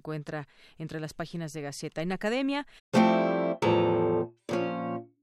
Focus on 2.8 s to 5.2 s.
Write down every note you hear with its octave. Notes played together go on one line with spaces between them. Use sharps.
F3 G3 A3 C4 E4 G4
E2 A2 F3 G3 A4 A#5
A#2 F3 C#4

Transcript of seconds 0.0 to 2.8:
encuentra entre las páginas de Gaceta. En Academia